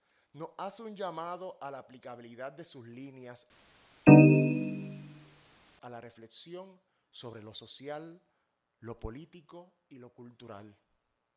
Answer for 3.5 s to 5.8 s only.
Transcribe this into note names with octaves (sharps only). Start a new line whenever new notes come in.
D3 G3 B3 D#4 D#7 E7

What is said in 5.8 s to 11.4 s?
a la reflexión sobre lo social, lo político y lo cultural.